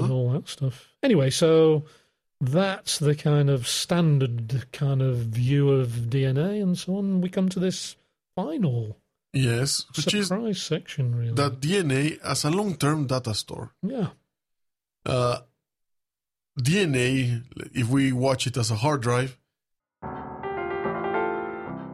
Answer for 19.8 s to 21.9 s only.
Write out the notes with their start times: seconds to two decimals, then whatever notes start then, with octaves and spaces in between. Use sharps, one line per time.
20.02 E1 D2 C3
20.43 G4
20.57 F4
20.70 G4
20.84 A1 A2 E3 G4
20.94 F4
21.04 G4
21.14 F4 A4
21.65 C2 C3 E3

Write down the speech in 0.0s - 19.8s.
and all that stuff. Anyway, so that's the kind of standard kind of view of DNA and so on. We come to this final yes which is surprise section, really. that DNA as a long-term data store yeah, uh, DNA, if we watch it as a hard drive,